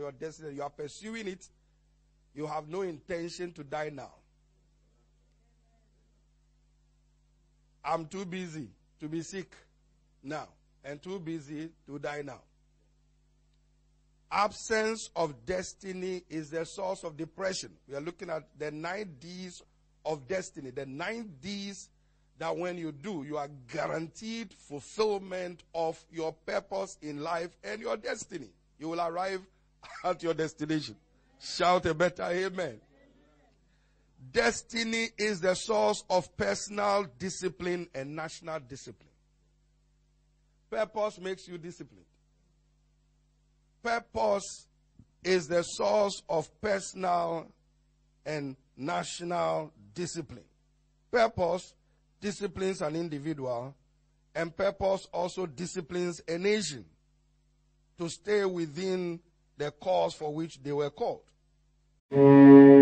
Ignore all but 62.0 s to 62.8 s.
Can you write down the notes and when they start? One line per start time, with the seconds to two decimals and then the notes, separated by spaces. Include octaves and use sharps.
62.14 C#3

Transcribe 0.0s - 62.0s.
or your destiny, you are pursuing it, you have no intention to die now. I'm too busy to be sick now and too busy to die now. Absence of destiny is the source of depression. We are looking at the nine D's of destiny. The nine D's that when you do, you are guaranteed fulfillment of your purpose in life and your destiny. You will arrive at your destination. Shout a better amen. Destiny is the source of personal discipline and national discipline. Purpose makes you disciplined. Purpose is the source of personal and national discipline. Purpose disciplines an individual and purpose also disciplines a nation to stay within the cause for which they were called.